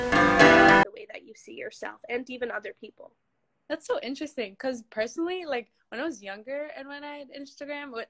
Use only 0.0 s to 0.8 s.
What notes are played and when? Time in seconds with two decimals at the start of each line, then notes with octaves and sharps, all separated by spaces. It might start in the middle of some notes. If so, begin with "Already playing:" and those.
Already playing: B3
0.12 G2 F3
0.39 G2 E3 G3 B3
0.68 G3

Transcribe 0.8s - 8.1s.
the way that you see yourself and even other people. That's so interesting because personally, like when I was younger and when I had Instagram,